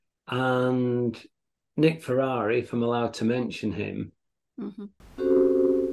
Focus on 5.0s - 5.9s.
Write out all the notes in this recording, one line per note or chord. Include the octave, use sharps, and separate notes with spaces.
C4 C#4 F#4 G4 A4 C5